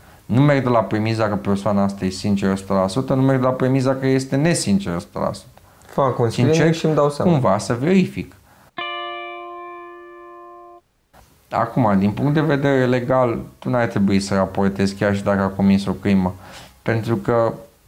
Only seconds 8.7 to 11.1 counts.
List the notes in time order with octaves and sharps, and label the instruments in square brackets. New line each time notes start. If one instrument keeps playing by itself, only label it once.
[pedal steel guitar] F4 D5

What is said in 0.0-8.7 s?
Nu merg de la premiza că persoana asta e sinceră 100%, nu merg de la premiza că este nesinceră 100%. Fac un screening Sincer, și îmi dau seama. cumva să verific.